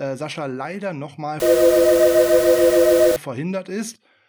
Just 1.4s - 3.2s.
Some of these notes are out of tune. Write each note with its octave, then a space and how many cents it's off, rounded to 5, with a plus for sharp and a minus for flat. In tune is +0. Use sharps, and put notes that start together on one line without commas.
F4 -10 B4 +35 D#5 +0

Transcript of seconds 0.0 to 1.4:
äh, Sascha leider nochmal